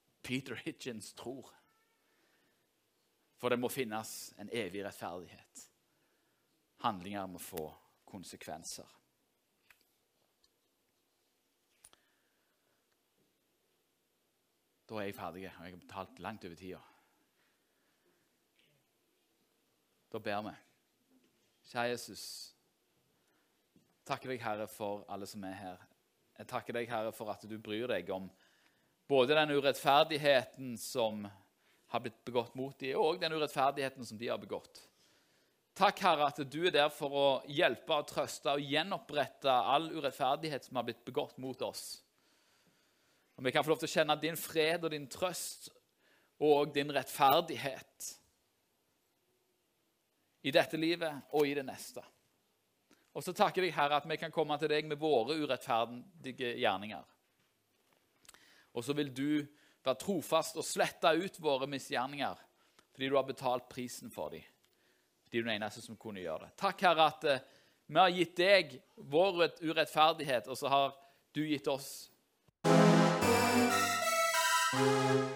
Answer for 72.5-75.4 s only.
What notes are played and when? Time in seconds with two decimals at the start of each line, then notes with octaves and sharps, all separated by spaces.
72.64 E3 F3 G#3 C4
73.21 G2 A#3 B3 D7 E7
73.69 F5 E6 A#6 B6
74.02 E5 B6 C#7
74.33 B5 E6 F6 G6 A#6
74.73 C3 G#4